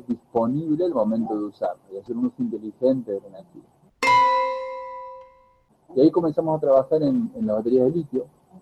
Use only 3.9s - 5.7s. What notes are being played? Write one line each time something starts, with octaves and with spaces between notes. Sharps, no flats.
C5 B5